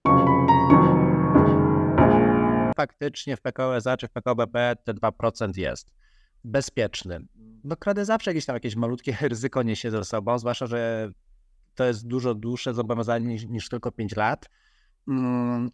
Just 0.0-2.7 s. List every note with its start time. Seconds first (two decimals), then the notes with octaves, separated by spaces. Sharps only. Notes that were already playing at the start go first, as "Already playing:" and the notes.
0.05 F1 F2 C#3 F#3 C#6
0.27 B5
0.48 A#5
0.70 F1 F2 D#3 F#3 C#6
1.34 F#1 F#2 D#3 G#3
1.98 A#1 A#2 G#3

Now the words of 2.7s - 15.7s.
faktycznie w PKO SA czy w PKO BP te 2% jest bezpieczny. No kredyt zawsze jakieś tam jakieś malutkie ryzyko niesie ze sobą, zwłaszcza, że to jest dużo dłuższe zobowiązanie niż, niż tylko 5 lat, mm,